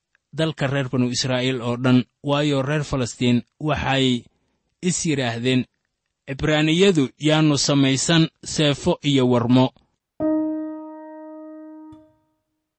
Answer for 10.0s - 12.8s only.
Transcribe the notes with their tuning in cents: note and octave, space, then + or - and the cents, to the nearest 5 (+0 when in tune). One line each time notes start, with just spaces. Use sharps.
D#4 +0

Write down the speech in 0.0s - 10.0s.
dalka reer banu israa'iil oo dhan waayo reer falastiin waxay is yidhaahdeen cibraaniyadu yaannu samaysan seefo iyo warmo.